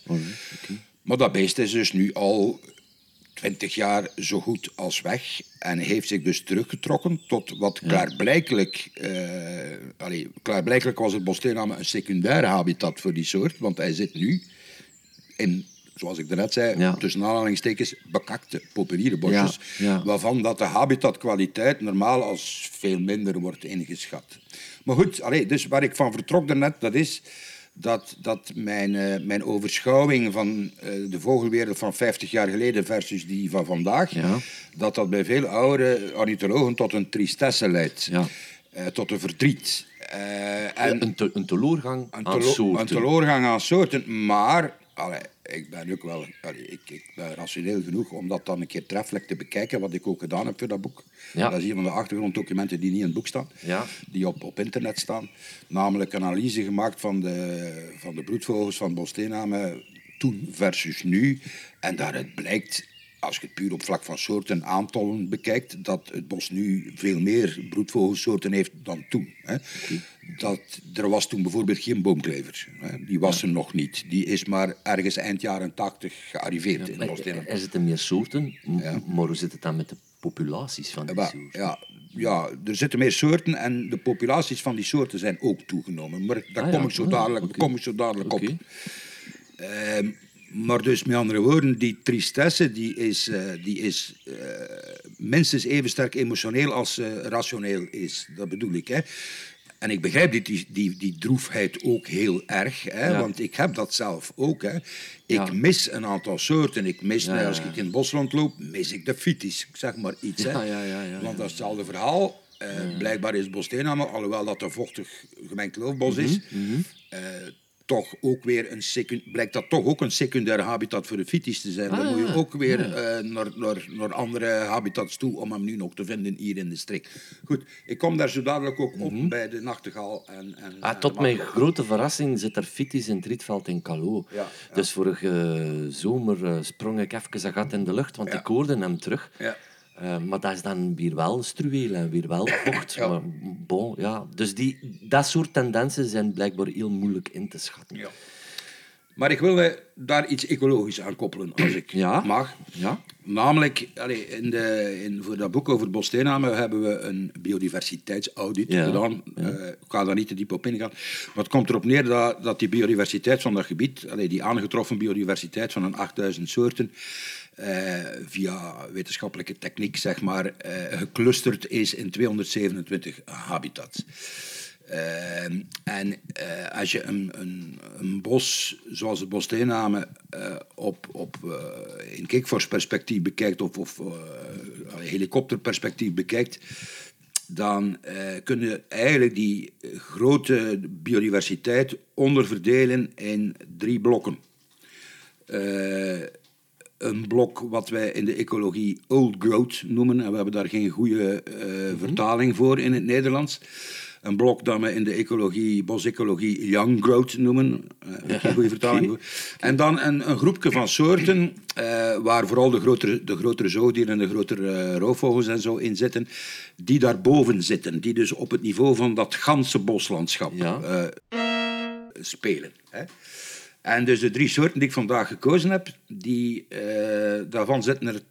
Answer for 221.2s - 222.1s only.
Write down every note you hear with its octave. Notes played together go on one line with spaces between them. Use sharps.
A#3 E5